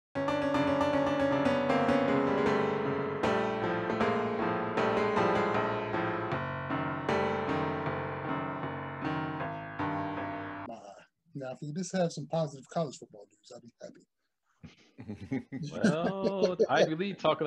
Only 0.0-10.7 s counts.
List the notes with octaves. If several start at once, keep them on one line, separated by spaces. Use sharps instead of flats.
G1 C#4
D4
C#4
F#2 C#3 D4
C#4
D4
G1 C#4
D4
C#4
F#2 C#3 D4
B3 C#4
G1 A#3 C4
B3 C#4
F#2 C#3 G#3
G3
G#3
G1 G3 A3
F#2 C#3
A#1 G3 A3
A2 F3
A3
A#1 G#3 A#3
A2 F3
A#1 G3 A3
G#3
A2 F3 G3
G#3
A#1
A2 F3
F#1
F#2 D#3
F#1 G3 A3
F#2 D#3
F#1
F#2 D#3
F#1
F#2 D#3
G#1
G2 D#3
G#1